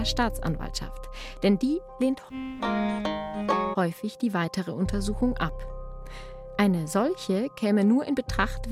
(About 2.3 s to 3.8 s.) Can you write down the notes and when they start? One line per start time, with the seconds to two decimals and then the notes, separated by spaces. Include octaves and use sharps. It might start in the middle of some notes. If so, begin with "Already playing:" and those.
Already playing: C4
2.62 G#3 A#3 F4 A#4
3.05 D#3
3.34 G#3
3.49 F#3 C#4 G#4 C#5